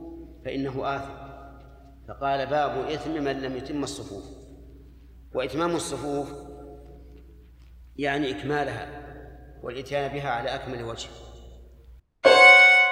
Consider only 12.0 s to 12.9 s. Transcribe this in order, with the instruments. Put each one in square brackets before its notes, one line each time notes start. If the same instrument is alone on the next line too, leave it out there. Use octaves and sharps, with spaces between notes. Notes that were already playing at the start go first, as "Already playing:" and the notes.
[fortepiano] C5 C#5 [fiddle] F#5